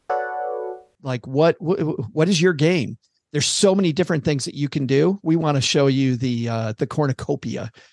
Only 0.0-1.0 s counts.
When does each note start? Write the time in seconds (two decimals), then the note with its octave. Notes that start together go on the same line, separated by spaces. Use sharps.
0.09 F#4 A4 B4 C#5 D5 F#5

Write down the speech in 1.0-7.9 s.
Like what, what what is your game? There's so many different things that you can do. We want to show you the uh the cornucopia